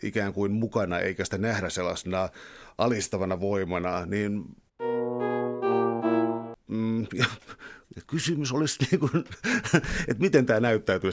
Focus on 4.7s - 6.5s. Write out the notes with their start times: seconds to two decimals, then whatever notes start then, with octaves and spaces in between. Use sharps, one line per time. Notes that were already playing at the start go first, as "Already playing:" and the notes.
4.80 B2 A#4
5.21 G#4
5.62 A#2 G4
6.03 A#2 E4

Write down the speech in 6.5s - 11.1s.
Mm, ja, ja kysymys olisi, niin kuin, että miten tämä näyttäytyy